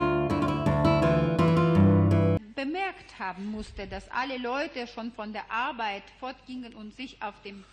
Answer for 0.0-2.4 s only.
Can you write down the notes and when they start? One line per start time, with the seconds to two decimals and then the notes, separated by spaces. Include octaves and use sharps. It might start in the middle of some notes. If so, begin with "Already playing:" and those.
Already playing: D2 F4
0.30 D2 E4
0.42 F4
0.48 E4
0.66 D2 D4
0.85 E4
1.02 E3 F4
1.39 E3 F4
1.48 E4
1.57 F4
1.75 G2
2.11 E3